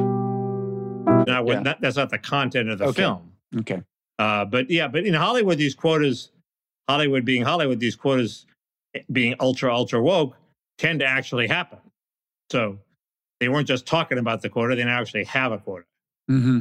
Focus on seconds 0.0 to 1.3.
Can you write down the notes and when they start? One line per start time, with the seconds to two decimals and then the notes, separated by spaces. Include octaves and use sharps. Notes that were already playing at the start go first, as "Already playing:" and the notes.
Already playing: B2 G3 G4
1.06 B2 G3 E4